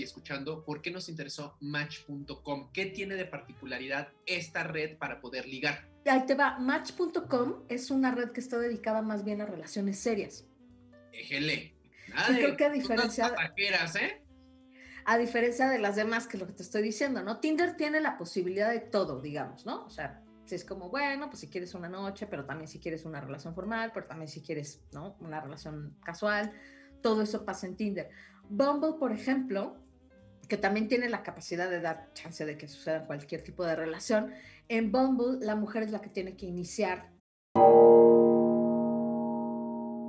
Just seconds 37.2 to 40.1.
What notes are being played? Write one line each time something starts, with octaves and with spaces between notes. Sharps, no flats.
A#2 D#3 G#4 B5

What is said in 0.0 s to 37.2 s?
escuchando por qué nos interesó Match.com. ¿Qué tiene de particularidad esta red para poder ligar? Ahí te va, Match.com es una red que está dedicada más bien a relaciones serias. Éjele. Nada Y de creo que a putas diferencia de- pasajeras, ¿eh? A diferencia de las demás, que es lo que te estoy diciendo, ¿no? Tinder tiene la posibilidad de todo, digamos, ¿no? O sea, si es como, bueno, pues si quieres una noche, pero también si quieres una relación formal, pero también si quieres, ¿no? Una relación casual, todo eso pasa en Tinder. Bumble, por ejemplo, que también tiene la capacidad de dar chance de que suceda cualquier tipo de relación, en Bumble la mujer es la que tiene que iniciar,